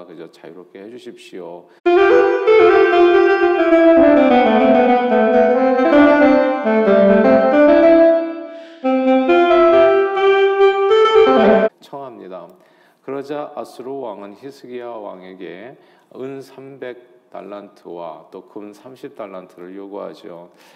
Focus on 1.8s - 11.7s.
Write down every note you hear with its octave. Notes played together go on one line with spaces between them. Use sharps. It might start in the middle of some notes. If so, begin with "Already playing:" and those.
F4
G4
B4
A4
F4
G4
F4
G4
G4
F4
E4
E4
E4
C4
D4
C4
B3
A3
C4
B3
B3
A3
B3
B3
C4
C4
E4
D4
D4
C4
A3
G3
A3
C4
D4
E4
E4
C4
C4
F4
E5
G4
G4
G4
A4
A4
G4
C4
A3
G3
A3